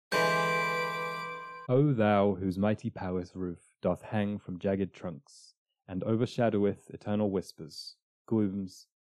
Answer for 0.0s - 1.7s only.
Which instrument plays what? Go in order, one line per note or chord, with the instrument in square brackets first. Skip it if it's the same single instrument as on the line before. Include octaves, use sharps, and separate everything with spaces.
[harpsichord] D3 E3 G#3 [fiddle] B4 D6 [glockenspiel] B5 C6 G6